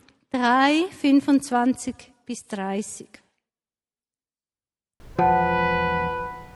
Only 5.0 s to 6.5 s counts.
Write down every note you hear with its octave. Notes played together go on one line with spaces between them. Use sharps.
E1 F3 B4 F#5 A5